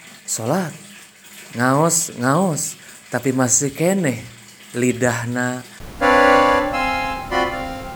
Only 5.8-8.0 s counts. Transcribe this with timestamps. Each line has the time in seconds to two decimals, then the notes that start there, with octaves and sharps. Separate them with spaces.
6.01 C4 D4 B4 C#5 D5 F5
6.73 C4 F5 G#5 C6 E6
7.31 C4 F4 F#4 D5 B5 C6
7.51 C4 F5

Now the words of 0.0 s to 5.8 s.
salat ngaos ngaos. Tapi masih kene lidahna